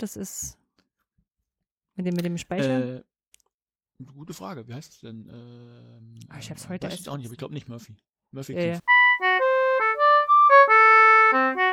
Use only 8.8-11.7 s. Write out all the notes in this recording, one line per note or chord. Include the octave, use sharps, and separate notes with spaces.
B5
F#4
C5
A4
D5
D6
C#5
A4
C4
F#4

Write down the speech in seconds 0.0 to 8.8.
Das ist Mit dem, mit dem Speicher? Äh, gute Frage. Wie heißt es denn? Ähm, Ah, ich hab's heute weiß ich auch nicht, aber ich glaube nicht Murphy. Murphy ja, klingt ja.